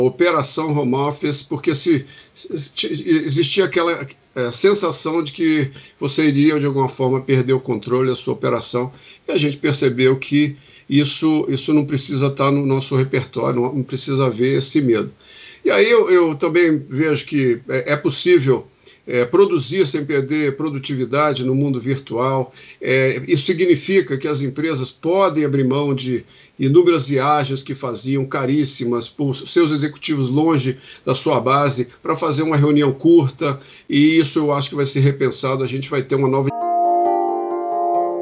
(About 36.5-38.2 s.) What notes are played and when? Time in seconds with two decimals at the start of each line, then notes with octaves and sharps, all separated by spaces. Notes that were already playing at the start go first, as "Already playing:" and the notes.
Already playing: A#3 D#4 G#4
36.61 F4
36.84 D4
37.05 D4 G4
37.28 A3
37.50 F4
37.71 G#3
37.94 F3